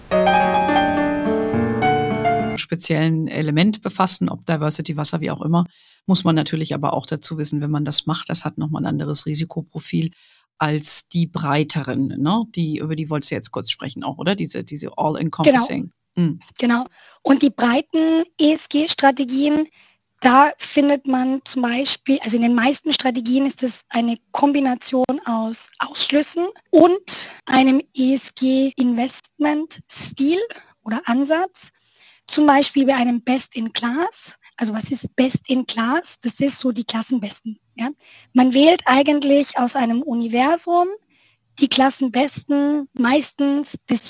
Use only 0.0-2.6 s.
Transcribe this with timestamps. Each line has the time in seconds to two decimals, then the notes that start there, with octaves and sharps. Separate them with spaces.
0.11 F#3 D#5
0.26 G5
0.33 G#5
0.40 F#3
0.54 G#5
0.68 D4
0.76 G5
0.97 D4
1.25 A3
1.53 A#2
1.82 D3 F#5
2.10 A3
2.25 F5
2.39 A3